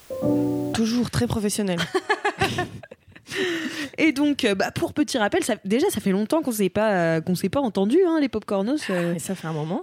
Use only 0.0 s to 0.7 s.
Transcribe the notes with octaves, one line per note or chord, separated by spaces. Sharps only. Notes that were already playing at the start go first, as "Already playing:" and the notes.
C5
B2 F#3 B3 D4 D5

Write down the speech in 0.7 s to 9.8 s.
toujours très professionnel. Et donc, euh, bah, pour petit rappel, ça, déjà, ça fait longtemps qu'on s'est pas euh, qu'on s'est pas entendu, hein, les popcornos. euh, Et ça fait un moment.